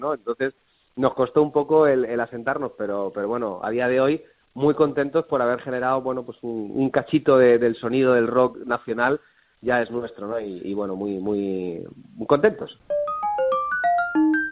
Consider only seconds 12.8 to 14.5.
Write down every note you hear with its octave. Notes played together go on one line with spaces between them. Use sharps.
D5
D#6
G#5
C5
D6
F#6
F5
F6
D#4
G6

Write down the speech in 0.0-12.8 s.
¿no? Entonces, nos costó un poco el, el asentarnos, pero, pero bueno, a día de hoy muy contentos por haber generado bueno pues un, un cachito de- del sonido del rock nacional ya es nuestro, ¿no? Y, y bueno, muy, muy, muy contentos.